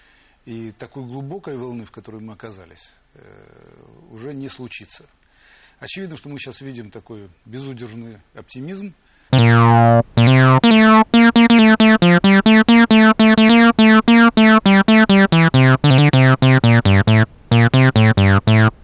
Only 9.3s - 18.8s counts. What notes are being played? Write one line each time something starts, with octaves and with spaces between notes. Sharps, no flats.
C3
A#2
A#2
C3
A#3
A3
A#3
A#3
A#3
A3
A3
F3
G3
A3
A#3
A3
A3
A3
A#3
A3
A#3
A3
G3
A3
G3
E3
C3
D3
C3
D3
C3
C3
A#2
G2
A2
A#2
C3
A2
G2
A2